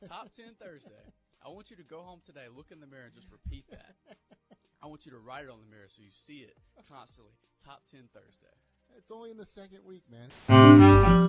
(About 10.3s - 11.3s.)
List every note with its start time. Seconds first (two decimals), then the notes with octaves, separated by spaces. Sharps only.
10.49 A2 C3
10.64 D4
10.79 G2 G3
10.93 G1
11.07 F3